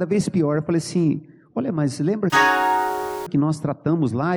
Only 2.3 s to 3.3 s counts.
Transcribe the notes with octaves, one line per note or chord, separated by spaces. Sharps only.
D#4 F#4 G#4 A#4 C#5 D#5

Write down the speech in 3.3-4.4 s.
que nós tratamos lá